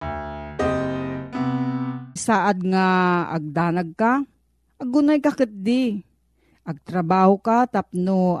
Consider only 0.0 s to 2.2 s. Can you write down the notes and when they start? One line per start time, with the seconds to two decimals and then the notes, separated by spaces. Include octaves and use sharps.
0.01 D2
0.59 F#1 C4 G4 D#5
1.33 C3 B3